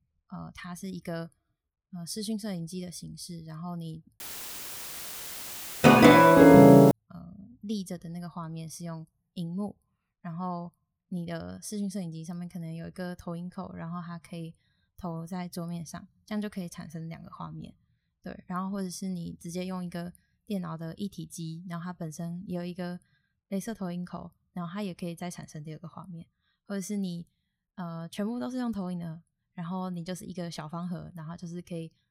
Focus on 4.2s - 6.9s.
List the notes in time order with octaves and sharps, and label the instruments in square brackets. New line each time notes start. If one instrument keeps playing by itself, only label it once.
[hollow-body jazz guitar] D2 B3 G#4 [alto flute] C5
[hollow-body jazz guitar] E3 E4 [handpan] D4 [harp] B4 C#5
[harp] A#3 G#4 [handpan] C#4 D4 [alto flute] A4
[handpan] C#3 G3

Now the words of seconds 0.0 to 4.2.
呃它是一个呃视讯摄影机的形式，然后你